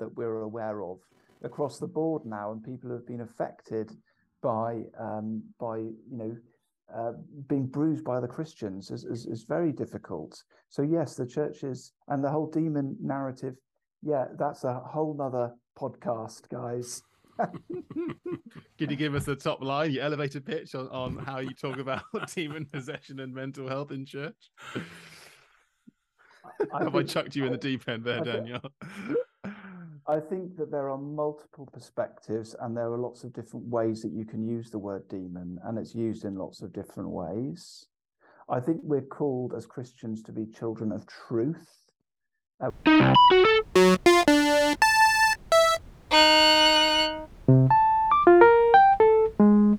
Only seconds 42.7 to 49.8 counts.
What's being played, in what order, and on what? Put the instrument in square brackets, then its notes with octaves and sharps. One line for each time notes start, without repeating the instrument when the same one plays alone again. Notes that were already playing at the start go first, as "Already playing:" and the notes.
[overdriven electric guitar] D#4
C2
B5
F#4
A4
[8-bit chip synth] F#3
F4
D4
A5
E5
[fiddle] D#4 F#6
[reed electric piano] C3
A5
D6
F4
A#4
G5
A4
G#3